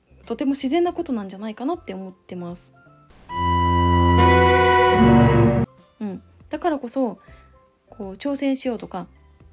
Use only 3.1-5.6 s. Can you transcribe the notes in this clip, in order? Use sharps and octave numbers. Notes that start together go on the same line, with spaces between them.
F2 B5
F#4 B4
C#2 A#2 F#3